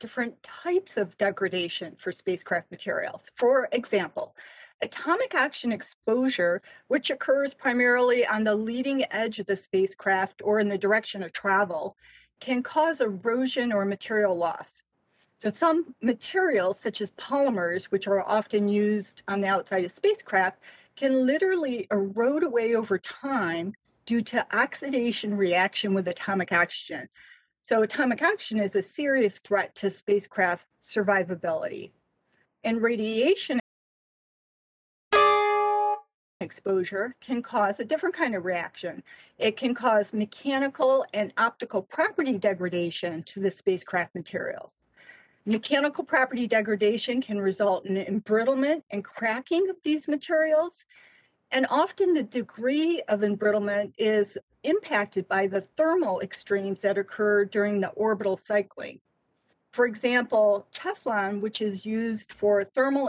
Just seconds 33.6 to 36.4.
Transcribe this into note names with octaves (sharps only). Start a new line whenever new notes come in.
G#4 D5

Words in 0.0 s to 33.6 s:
different types of degradation for spacecraft materials. For example, atomic oxygen exposure, which occurs primarily on the leading edge of the spacecraft or in the direction of travel, can cause erosion or material loss. So, some materials, such as polymers, which are often used on the outside of spacecraft, can literally erode away over time due to oxidation reaction with atomic oxygen. So, atomic oxygen is a serious threat to spacecraft survivability. And radiation